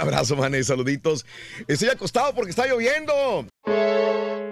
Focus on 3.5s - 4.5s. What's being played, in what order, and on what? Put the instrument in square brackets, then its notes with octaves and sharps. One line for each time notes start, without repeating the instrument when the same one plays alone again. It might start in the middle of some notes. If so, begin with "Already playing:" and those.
[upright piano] G#3 [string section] A4 C#5 E5